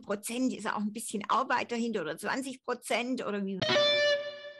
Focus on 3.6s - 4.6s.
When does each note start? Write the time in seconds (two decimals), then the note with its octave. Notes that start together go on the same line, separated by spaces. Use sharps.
3.62 D#5
3.69 F#4
3.75 D5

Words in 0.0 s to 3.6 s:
Prozent ist auch ein bisschen Arbeit dahinter oder 20 Prozent oder wie